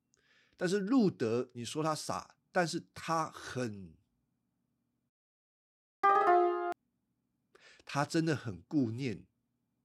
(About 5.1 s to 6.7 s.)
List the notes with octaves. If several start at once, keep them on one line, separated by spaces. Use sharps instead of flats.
G4
D#5
G#4
E5
F4